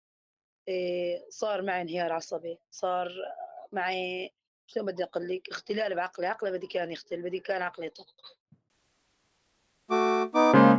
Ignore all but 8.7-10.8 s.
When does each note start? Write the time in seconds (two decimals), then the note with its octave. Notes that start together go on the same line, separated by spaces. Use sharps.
9.90 A3 F#4 D6
10.34 B3 D#4 D6
10.53 C#3 G#3 A#3 C5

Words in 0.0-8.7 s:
إيه صار معي انهيار عصبي صار معي شو بدي أقول لك؟ اختلال بعقلي عقلي بدي كان يختل بدي كان عقلي يطق.